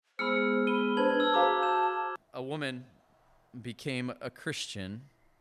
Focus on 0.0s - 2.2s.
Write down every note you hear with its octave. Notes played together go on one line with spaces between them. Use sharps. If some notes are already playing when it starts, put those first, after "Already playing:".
G#3 B3 G#4 C5 B5 E6 F6 C#7
B5 D#7 G7
D4 B4 C5 A5 G#6 F#7
A5 E6
F#4 G#4 C5 F5 A#5 D6
E6 G6 E7